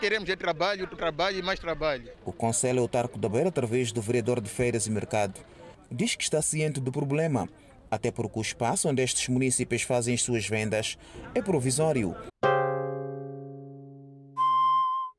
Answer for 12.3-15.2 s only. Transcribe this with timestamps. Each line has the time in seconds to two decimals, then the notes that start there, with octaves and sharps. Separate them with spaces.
12.43 C#3 G4 C5
14.38 C6